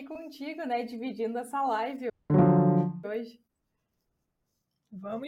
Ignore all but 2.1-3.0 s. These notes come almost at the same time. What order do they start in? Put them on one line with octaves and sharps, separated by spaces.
D3 F#3 F3